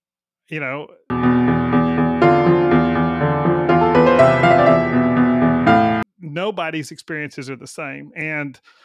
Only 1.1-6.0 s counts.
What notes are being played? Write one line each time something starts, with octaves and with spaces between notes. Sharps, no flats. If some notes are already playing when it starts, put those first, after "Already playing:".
Already playing: E2 B2
B2
E2
E2
E2
D3 F4
F3
E2
E2
D3
F3
E2 F4
A4
E2 B4
C5
C3 E5
F3 F5
E5
D5
E2 E5
B2
B2
E2
A2 F5